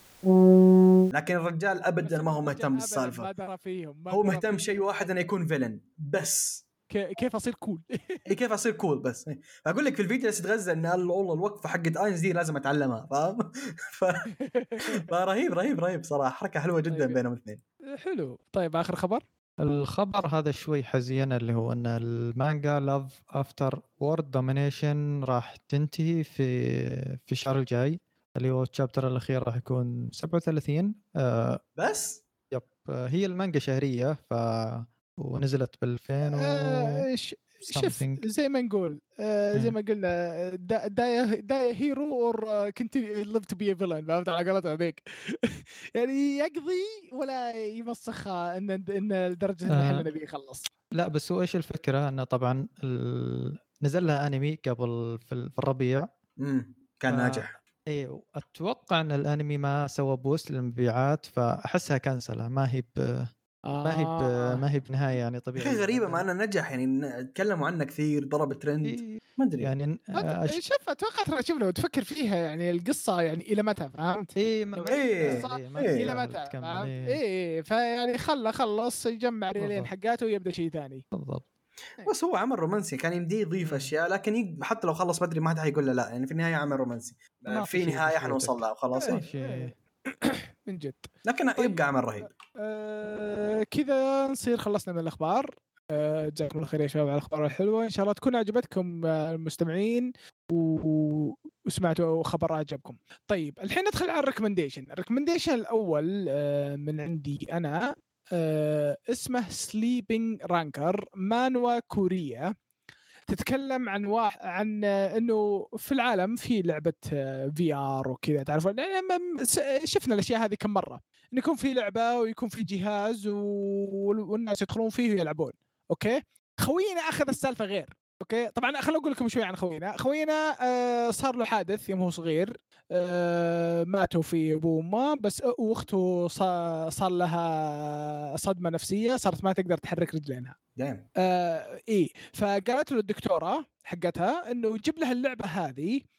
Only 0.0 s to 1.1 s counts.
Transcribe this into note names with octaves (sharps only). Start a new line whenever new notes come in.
F#3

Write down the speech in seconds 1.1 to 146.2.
لكن الرجال ابدا ما هو مهتم بالسالفه ما درى فيهم ما هو مهتم فيهم. شيء واحد إنه يكون villain. بس. كيف أصير cool إيه كيف أصير cool بس. أقول لك في الفيديو جالس يتغزل إن الله والله الوقفة حقت Ainz دي لازم أتعلمها فاهم؟ ف... فرهيب رهيب رهيب صراحة. حركة حلوة جدا طيب. بينهم الاثنين. حلو. طيب آخر خبر؟ الخبر هذا شوي حزين اللي هو إن المانجا Love After World Domination راح تنتهي في في الشهر الجاي. اللي هو ال chapter الأخير راح يكون 37 آه بس؟ Yep. آه هي المانجا شهرية ف ونزلت بال 2000 و... آه، ش- شوف. زي ما نقول آه، زي. ما قلنا دا- die die a hero or كنت live to be villain فهمت على قولتها هذيك يعني يقضي ولا يمسخها إن إن لدرجة إن آه. إحنا نبي يخلص لا بس هو إيش الفكرة إنه طبعا ال... نزل لها أنمي قبل في ال- في الربيع امم كان آه. ناجح إيه أتوقع إن الأنمي ما سوى بوست للمبيعات فأحسها كنسله ما هي ب... ما هي ب... ما هي بنهاية يعني طبيعية. شيء غريبة مع إنه نجح يعني تكلموا عنه كثير ضرب ترند إيه، ما أدري. يعني أش... شوف أتوقع ترى شوف لو تفكر فيها يعني القصة يعني إلى متى فهمت؟ إيه ما... إيه، إيه، إيه. إلى متى فهمت؟ إيه. إيه فيعني خله خلص يجمع ريالين بالضبط. حقاته ويبدأ شيء ثاني. بالضبط. بس هو عمل رومانسي كان يمديه يضيف أشياء لكن يق- حتى لو خلص بدري ما حد حيقول له لا. يعني في النهاية عمل رومانسي. ما في نهاية. حنوصل لها وخلاص. من جد. لكن طيب. يبقى عمل رهيب. آه كذا نصير خلصنا من الأخبار. آه، جزاكم الله خير يا شباب على الأخبار الحلوة. إن شاء الله تكون عجبتكم آه، المستمعين و- وسمعتوا خبر عجبكم طيب الحين ندخل على ال recommendation. ال recommendation الأول آه، من عندي أنا اسمه Sleeping Ranker مانوا كوريا تتكلم عن وا... عن آه، إنه في العالم في لعبة VR وكذا تعرفون؟ يعني شفنا الأشياء هذه كم مرة. انه يكون في لعبة ويكون في جهاز. والناس يدخلون فيه ويلعبون. okay؟ خوينا أخذ السالفة غير. okay. طبعا خليني أقول لكم شوي عن خوينا خوينا آه صار له حادث يوم هو صغير. آه ماتوا في أبوه وأمه بس وأخته صار, صار لها صدمة نفسية صارت ما تقدر تحرك رجلينها. دايم. آه إيه فقالت له الدكتورة حقتها إنه جيب لها اللعبة هذه